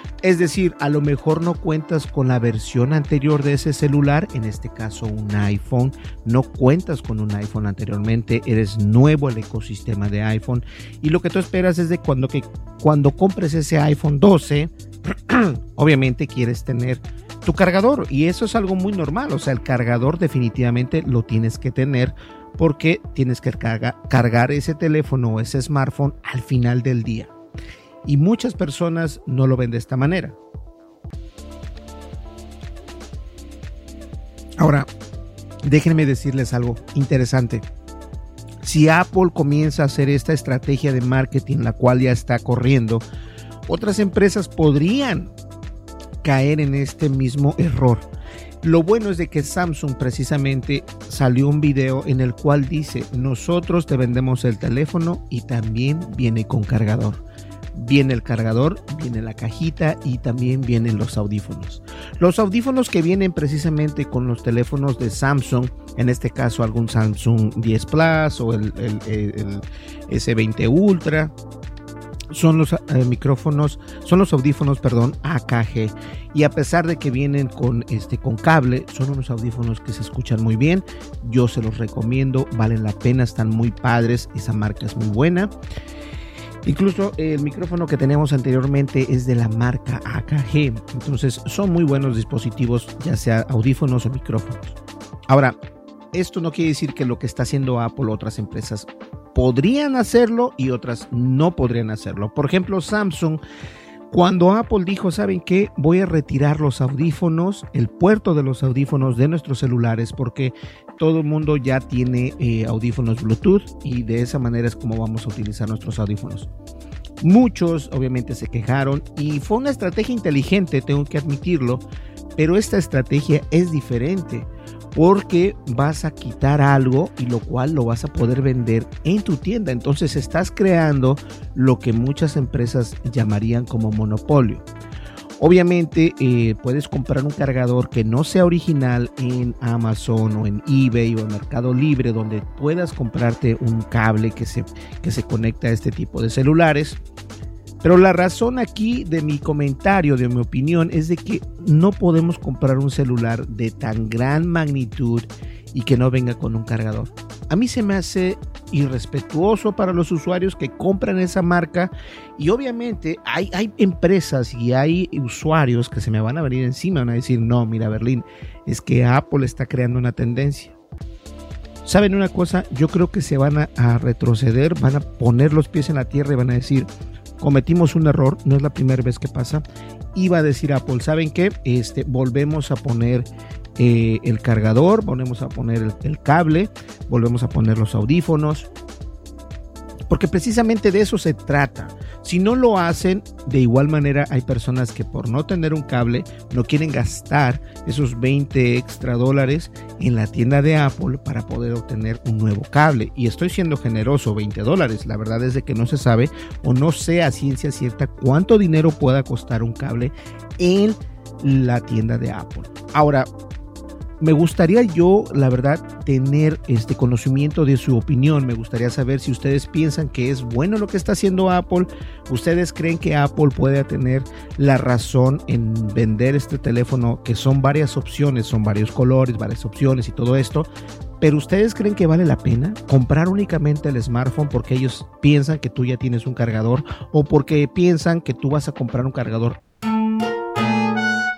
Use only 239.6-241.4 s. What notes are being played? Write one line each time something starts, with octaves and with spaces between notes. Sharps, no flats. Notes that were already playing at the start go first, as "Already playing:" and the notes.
A3
F4 A#4
A#2 A3 G#4 D5
F#5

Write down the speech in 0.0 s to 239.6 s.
Es decir, a lo mejor no cuentas con la versión anterior de ese celular, en este caso un iPhone, no cuentas con un iPhone anteriormente, eres nuevo el ecosistema de iPhone y lo que tú esperas es de cuando, que, cuando compres ese iPhone 12, obviamente quieres tener tu cargador y eso es algo muy normal, o sea, el cargador definitivamente lo tienes que tener porque tienes que cargar ese teléfono o ese smartphone al final del día. Y muchas personas no lo ven de esta manera. Ahora, déjenme decirles algo interesante. Si Apple comienza a hacer esta estrategia de marketing, la cual ya está corriendo, otras empresas podrían caer en este mismo error. Lo bueno es de que Samsung precisamente salió un video en el cual dice, nosotros te vendemos el teléfono y también viene con cargador. Viene el cargador, viene la cajita y también vienen los audífonos. Los audífonos que vienen precisamente con los teléfonos de Samsung, en este caso algún Samsung 10 Plus o el, S20 Ultra, son los eh, micrófonos, son los audífonos, perdón, AKG. Y a pesar de que vienen con este con cable, son unos audífonos que se escuchan muy bien. Yo se los recomiendo, valen la pena, están muy padres, esa marca es muy buena. Incluso el micrófono que teníamos anteriormente es de la marca AKG. Entonces son muy buenos dispositivos, ya sea audífonos o micrófonos. Ahora, esto no quiere decir que lo que está haciendo Apple o otras empresas podrían hacerlo y otras no podrían hacerlo. Por ejemplo, Samsung, cuando Apple dijo, ¿saben qué? Voy a retirar los audífonos, el puerto de los audífonos de nuestros celulares porque todo el mundo ya tiene eh, audífonos Bluetooth y de esa manera es como vamos a utilizar nuestros audífonos. Muchos obviamente se quejaron y fue una estrategia inteligente, tengo que admitirlo, pero esta estrategia es diferente porque vas a quitar algo y lo cual lo vas a poder vender en tu tienda. Entonces estás creando lo que muchas empresas llamarían como monopolio. Obviamente eh, puedes comprar un cargador que no sea original en Amazon o en eBay o en Mercado Libre donde puedas comprarte un cable que se, que se conecta a este tipo de celulares. Pero la razón aquí de mi comentario, de mi opinión, es de que no podemos comprar un celular de tan gran magnitud y que no venga con un cargador. A mí se me hace irrespetuoso para los usuarios que compran esa marca y obviamente hay, hay empresas y hay usuarios que se me van a venir encima, van a decir, no, mira Berlín, es que Apple está creando una tendencia. ¿Saben una cosa? Yo creo que se van a, a retroceder, van a poner los pies en la tierra y van a decir, cometimos un error, no es la primera vez que pasa. Iba a decir Apple, ¿saben qué? Este, volvemos a poner eh, el cargador, volvemos a poner el, cable, volvemos a poner los audífonos, porque precisamente de eso se trata. Si no lo hacen, de igual manera hay personas que por no tener un cable no quieren gastar esos 20 extra dólares en la tienda de Apple para poder obtener un nuevo cable. Y estoy siendo generoso, 20 dólares. La verdad es de que no se sabe o no sé a ciencia cierta cuánto dinero pueda costar un cable en la tienda de Apple. Ahora, me gustaría yo, la verdad, tener este conocimiento de su opinión. Me gustaría saber si ustedes piensan que es bueno lo que está haciendo Apple. ¿Ustedes creen que Apple puede tener la razón en vender este teléfono? Que son varias opciones, son varios colores, varias opciones y todo esto. Pero ustedes creen que vale la pena comprar únicamente el smartphone porque ellos piensan que tú ya tienes un cargador o porque piensan que tú vas a comprar un cargador